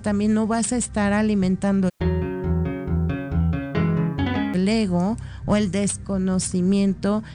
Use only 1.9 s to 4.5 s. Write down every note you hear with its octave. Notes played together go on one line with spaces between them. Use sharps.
E2 F#3
C#3
E2
C#3
E2
C#3
E2
C#3
F#2 E3 G#3
C#3
F#2 C#4
B3
G#3 C#4